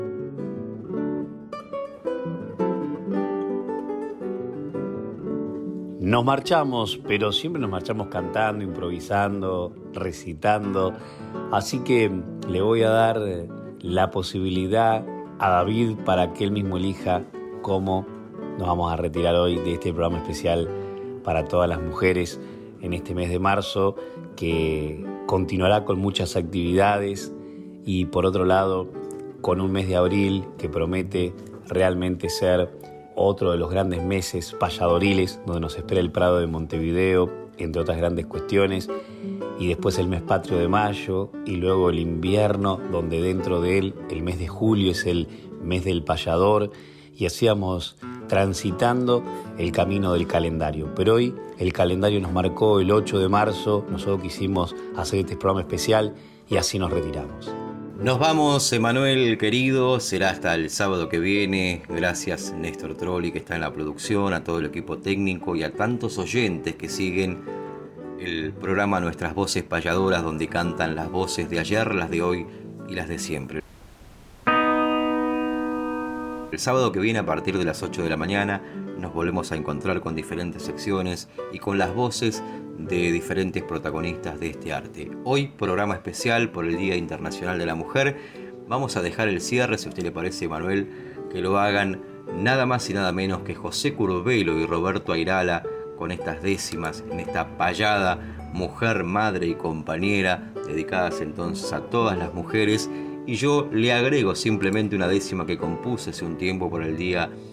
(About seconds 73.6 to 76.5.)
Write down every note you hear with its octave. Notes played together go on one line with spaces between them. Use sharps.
B3 D#4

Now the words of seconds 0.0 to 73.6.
Nos marchamos, pero siempre nos marchamos cantando, improvisando, recitando. Así que le voy a dar eh, la posibilidad a David para que él mismo elija cómo nos vamos a retirar hoy de este programa especial para todas las mujeres en este mes de marzo que continuará con muchas actividades y por otro lado con un mes de abril que promete realmente ser otro de los grandes meses payadoriles donde nos espera el Prado de Montevideo, entre otras grandes cuestiones, y después el mes patrio de mayo y luego el invierno, donde dentro de él el mes de julio es el mes del payador, y así vamos transitando el camino del calendario. Pero hoy el calendario nos marcó el 8 de marzo, nosotros quisimos hacer este programa especial y así nos retiramos. Nos vamos, Emanuel querido, será hasta el sábado que viene. Gracias Néstor Trolli que está en la producción, a todo el equipo técnico y a tantos oyentes que siguen el programa Nuestras Voces Payadoras donde cantan las voces de ayer, las de hoy y las de siempre.